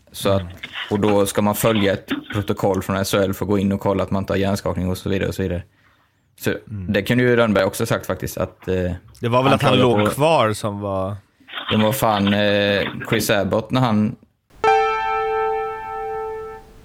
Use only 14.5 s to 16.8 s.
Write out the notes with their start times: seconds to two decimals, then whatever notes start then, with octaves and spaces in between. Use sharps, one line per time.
14.64 A4 G5